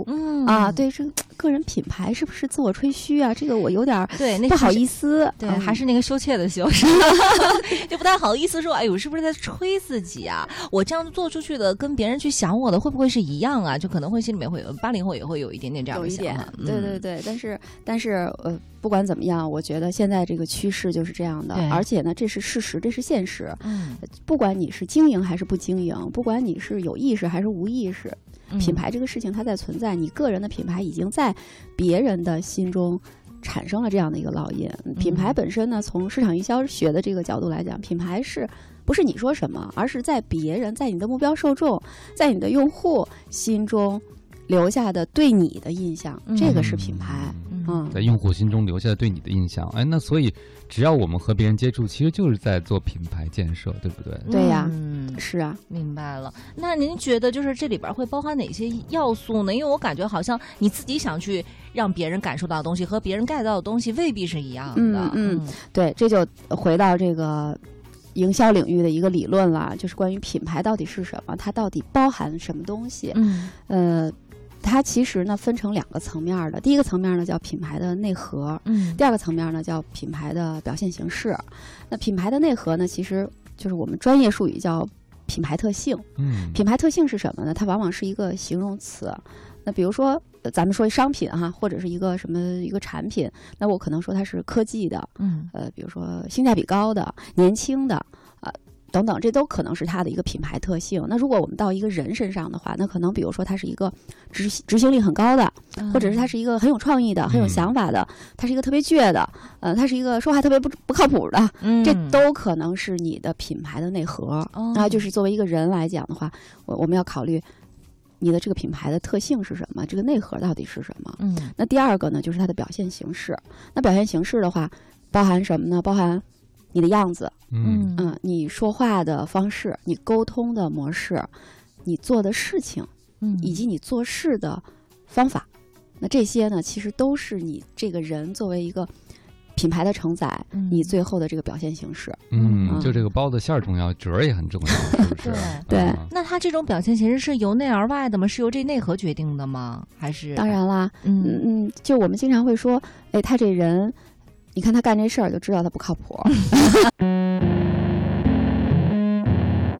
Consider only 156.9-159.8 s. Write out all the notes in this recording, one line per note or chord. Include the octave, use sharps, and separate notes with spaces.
F#3
D2 G2 F3
C#2 F#2 A3 C4
F#2 C#3 E3 F3
G#3
F2 G#2 B2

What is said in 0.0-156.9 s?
嗯啊，对这个个人品牌是不是自我吹嘘啊？这个我有点儿对，那不好。意思。对，嗯还是那个羞怯的羞，是吧？就不太好意思说，哎，我是不是在吹自己啊？我这样做出去的，跟别人去想我的，会不会是一样啊？就可能会心里面会有，八零后也会有一点点这样有一点的想法。，对对对，但是但是呃，不管怎么样，我觉得现在这个趋势就是这样的，而且呢，这是事实，这是现实。嗯，不管你是经营还是不经营，不管你是有意识还是无意识，嗯品牌这个事情它在存在，你个人的品牌已经在别人的心中产生了这样的一个烙印。品牌本身呢，从市场营销学的这个角度来讲，品牌是不是你说什么，而是在别人、在你的目标受众、在你的用户心中留下的对你的印象，嗯这个是品牌。嗯，在用户心中留下的对你的印象。哎，那所以只要我们和别人接触，其实就是在做品牌建设，对不对？对呀嗯，是啊，明白了。那您觉得就是这里边会包含哪些要素呢？因为我感觉好像你自己想去让别人感受到的东西和别人 get 到的东西未必是一样的。嗯嗯对，这就回到这个营销领域的一个理论了，就是关于品牌到底是什么，它到底包含什么东西。嗯呃，它其实呢分成两个层面儿的，第一个层面儿呢叫品牌的内核，嗯第二个层面儿呢叫品牌的表现形式。那品牌的内核呢，其实就是我们专业术语叫品牌特性。嗯，品牌特性是什么呢？它往往是一个形容词。那比如说，呃咱们说商品哈，或者是一个什么一个产品，那我可能说它是科技的，嗯呃，比如说性价比高的、年轻的，啊、等等，这都可能是它的一个品牌特性。那如果我们到一个人身上的话，那可能比如说他是一个执执行力很高的，或者是他是一个很有创意的、很有想法的，他是一个特别倔的，呃，他是一个说话特别不不靠谱的，嗯这都可能是你的品牌的内核。哦然后就是作为一个人来讲的话，我我们要考虑你的这个品牌的特性是什么，这个内核到底是什么。嗯那第二个呢，就是它的表现形式。那表现形式的话，包含什么呢？包含你的样子，嗯嗯，你说话的方式，你沟通的模式，你做的事情，嗯以及你做事的方法。那这些呢，其实都是你这个人作为一个品牌的承载，嗯你最后的这个表现形式。嗯，嗯就这个包子馅儿重要，褶儿也很重要，是不是？对嗯那它这种表现形式是由内而外的吗？是由这内核决定的吗？还是当，然啦，嗯嗯嗯，就我们经常会说，哎，他这人，你看他干这事儿就知道他不靠谱，